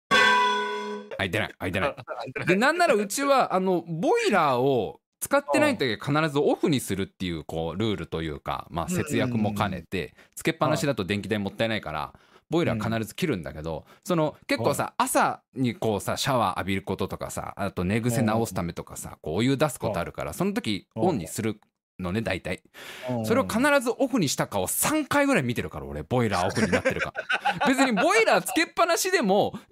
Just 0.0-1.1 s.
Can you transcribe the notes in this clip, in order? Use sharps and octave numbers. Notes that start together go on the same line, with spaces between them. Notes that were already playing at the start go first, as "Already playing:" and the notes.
G#3 B4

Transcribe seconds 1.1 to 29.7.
開いてない。開いてない。でなんならうちはあのボイラーを使ってない時は必ずオフにするっていうこうルールというか、まあ、節約も兼ねてつけっぱなしだと電気代もったいないからボイラー必ず切るんだけどその結構さ朝にこうさシャワー浴びることとかさあと寝癖直すためとかさこうお湯出すことあるからその時オンにするのね大体。それを必ずオフにしたかを3回ぐらい見てるから俺ボイラーオフになってるか。別にボイラーつけっぱなしでも